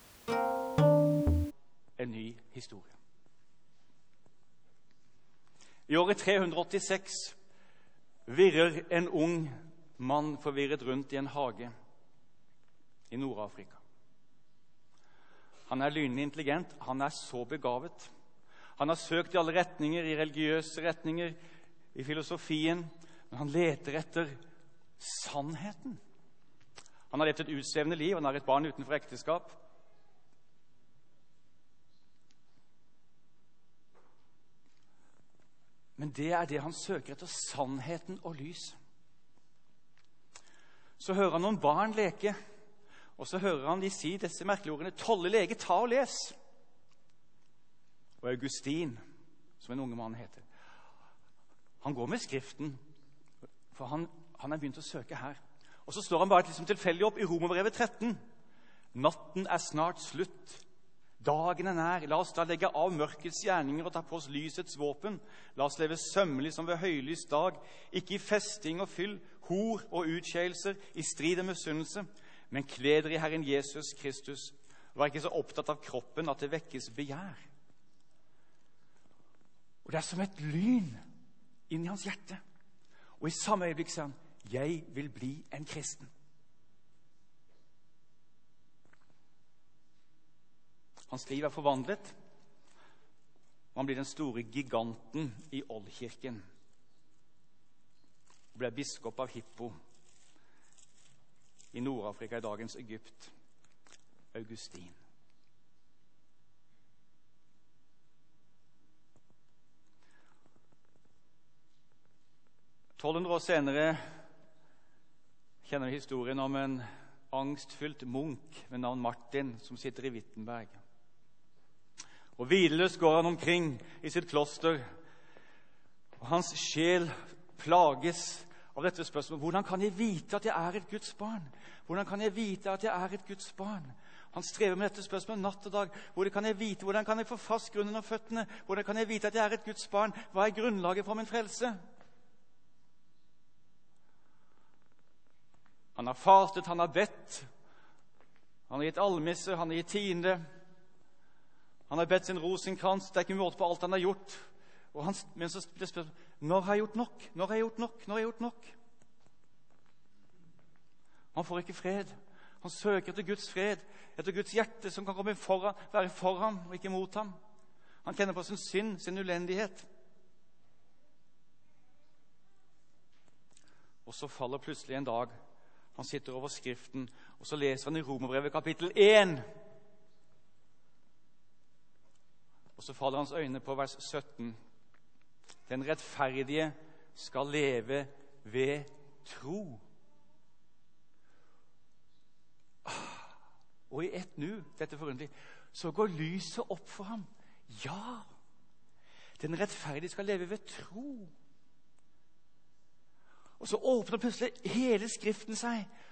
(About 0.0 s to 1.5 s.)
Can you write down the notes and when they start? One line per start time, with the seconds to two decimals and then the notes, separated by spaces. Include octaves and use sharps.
0.28 A#3 C4 A#4
0.78 D#3 D4
1.27 E2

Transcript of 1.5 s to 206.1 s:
en ny historie. I året 386 virrer en ung mann forvirret rundt i en hage i Nord-Afrika. Han er lynende intelligent, han er så begavet. Han har søkt i alle retninger, i religiøse retninger, i filosofien, men han leter etter sannheten. Han har levd et utsvevende liv, han har et barn utenfor ekteskap. Men det er det han søker etter sannheten og lys. Så hører han noen barn leke, og så hører han de si disse merkelige ordene 'Tolle lege, ta og les'. Og Augustin, som en unge mann heter, han går med Skriften, for han, han er begynt å søke her. Og så slår han bare liksom tilfeldig opp i Romerbrevet 13. Natten er snart slutt. Dagen er nær. La oss da legge av mørkets gjerninger og ta på oss lysets våpen. La oss leve sømmelig som ved høylys dag, ikke i festing og fyll, hor og utskeielser, i strid og misunnelse, men kle dere i Herren Jesus Kristus. Vær ikke så opptatt av kroppen at det vekkes begjær. Og Det er som et lyn inn i hans hjerte. Og i samme øyeblikk sier han, 'Jeg vil bli en kristen'. Hans liv er forvandlet. Og han blir den store giganten i oldkirken. Og ble biskop av Hippo i Nord-Afrika, i dagens Egypt. Augustin. Tolvhundre år senere kjenner vi historien om en angstfylt munk ved navn Martin som sitter i Wittenberg. Og hvileløst går han omkring i sitt kloster, og hans sjel plages av dette spørsmålet hvordan kan jeg vite at jeg er et Guds barn? Hvordan kan jeg vite at jeg er et Guds barn? Han strever med dette spørsmålet natt og dag. Hvordan kan jeg vite, hvordan kan jeg få fast grunn under føttene? Hvordan kan jeg vite at jeg er et Guds barn? Hva er grunnlaget for min frelse? Han har fastet, han har bedt. Han har gitt almisser, han har gitt tiende. Han har bedt sin rosenkrans. Det er ikke måte på alt han har gjort. Han, men så blir spørsmålet når har jeg gjort nok? Når har jeg gjort nok? Når har jeg gjort nok? Han får ikke fred. Han søker etter Guds fred, etter Guds hjerte, som kan komme foran, være for ham og ikke mot ham. Han kjenner på sin synd, sin ulendighet. Og så faller plutselig en dag. Han sitter over Skriften, og så leser han i Romerbrevet kapittel 1. Og så faller hans øyne på vers 17. Den rettferdige skal leve ved tro. Og i ett nu, dette forunderlig, så går lyset opp for ham. Ja! Den rettferdige skal leve ved tro. Og så åpner plutselig hele Skriften seg,